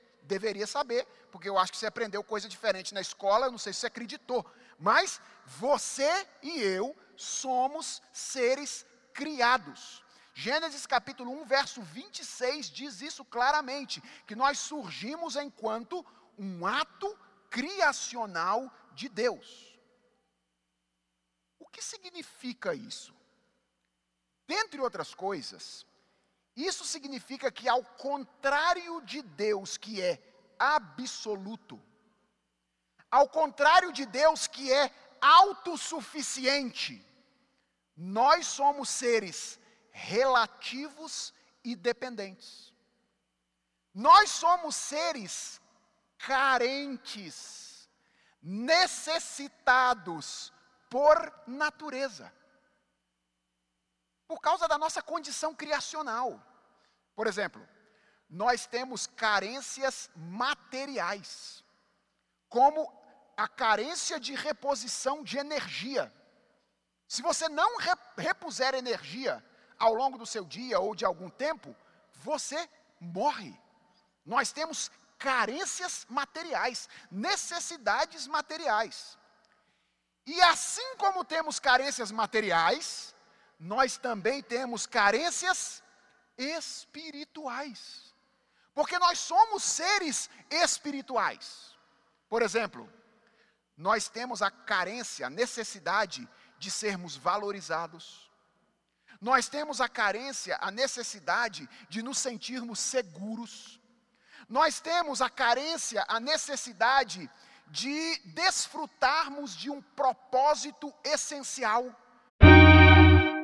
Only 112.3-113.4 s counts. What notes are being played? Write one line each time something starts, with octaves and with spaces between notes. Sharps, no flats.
F2 D4 D#4 F#4 G5